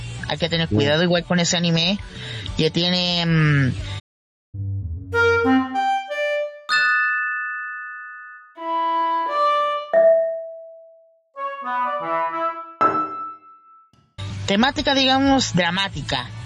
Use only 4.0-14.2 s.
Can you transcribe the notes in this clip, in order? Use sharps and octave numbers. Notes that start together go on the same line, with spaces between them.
G2
E2
F#2
A#4
C4
G5
D5
D#6 F#6 A6 E7
E4
D5
E5
C#5
B3
D5
E3
E4
E6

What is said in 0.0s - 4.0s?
Hay que tener cuidado igual con ese anime que tiene mm,